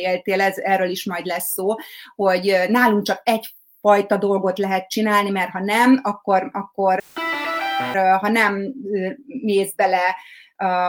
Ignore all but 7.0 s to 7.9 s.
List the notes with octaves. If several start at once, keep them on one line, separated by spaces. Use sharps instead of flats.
E4
D4
E5
G5
B2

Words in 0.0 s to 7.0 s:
éltél, ez, erről is majd lesz szó, hogy nálunk csak egy fajta dolgot lehet csinálni, mert ha nem, akkor, akkor